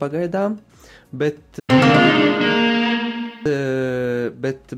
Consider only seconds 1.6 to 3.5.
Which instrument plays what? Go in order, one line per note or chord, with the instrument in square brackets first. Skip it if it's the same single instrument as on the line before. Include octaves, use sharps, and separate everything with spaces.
[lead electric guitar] C3 [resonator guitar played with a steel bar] C4
[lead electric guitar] D#3
[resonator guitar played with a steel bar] A#3
[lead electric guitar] D4
[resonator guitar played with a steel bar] G#3 [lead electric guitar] F4
[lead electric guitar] D#4
D4
A#3